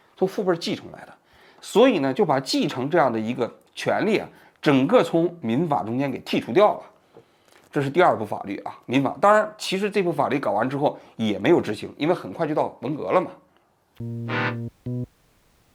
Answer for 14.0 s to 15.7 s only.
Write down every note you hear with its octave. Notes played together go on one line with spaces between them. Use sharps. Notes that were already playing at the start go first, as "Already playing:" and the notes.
Already playing: A#2
C3 D#3 G3 B3 D4
B2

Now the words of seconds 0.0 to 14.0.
从父辈继承来的，所以呢，就把继承这样的一个权利啊，整个从民法中间给剔除掉了。这是第二部法律啊，民法。当然，其实这部法律搞完之后也没有执行，因为很快就到文革了嘛。